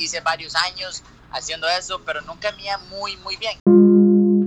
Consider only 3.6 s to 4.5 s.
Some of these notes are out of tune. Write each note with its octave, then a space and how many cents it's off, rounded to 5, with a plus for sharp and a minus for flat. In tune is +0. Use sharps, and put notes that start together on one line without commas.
G#3 -45 F4 +10